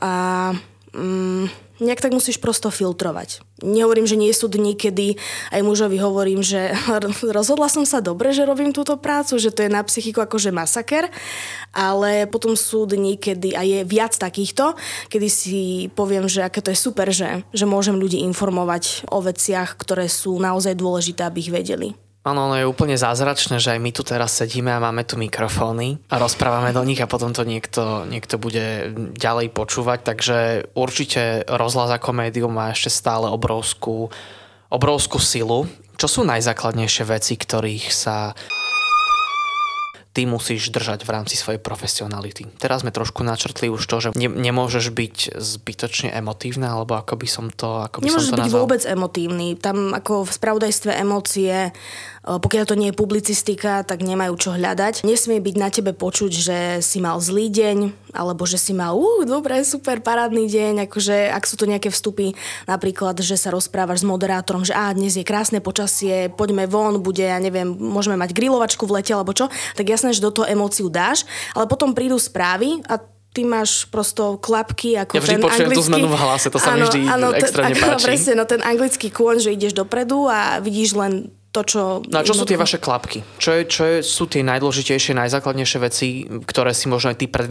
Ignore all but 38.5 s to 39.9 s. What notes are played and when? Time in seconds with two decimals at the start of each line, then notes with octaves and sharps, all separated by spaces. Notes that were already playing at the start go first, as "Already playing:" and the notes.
Already playing: D#6
39.29 D6